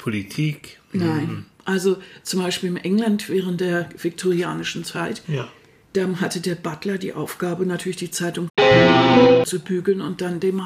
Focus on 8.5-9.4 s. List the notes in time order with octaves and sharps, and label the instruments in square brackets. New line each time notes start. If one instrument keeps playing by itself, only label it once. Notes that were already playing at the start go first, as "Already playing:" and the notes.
[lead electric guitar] C3 [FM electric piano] G#4 C5
[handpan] B2 F3 E4
[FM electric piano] B3 B4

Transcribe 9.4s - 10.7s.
zu bügeln und dann dem